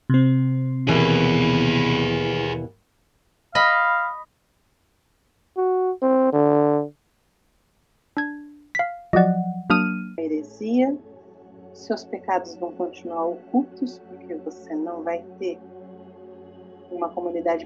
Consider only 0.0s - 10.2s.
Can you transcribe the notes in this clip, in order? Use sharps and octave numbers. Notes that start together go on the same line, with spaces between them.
C3 C4
D#2 B2 E3 G#4 B4
D#5 F5 B5
F#4
C4
D3
D4 G#6
F5 B6
F3 F#3 D5 D#5 F#5
F#3 A#3 D4 D#6 F6 D#7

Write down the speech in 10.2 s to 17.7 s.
heresia. Seus pecados vão continuar ocultos, porque você não vai ter uma comunidade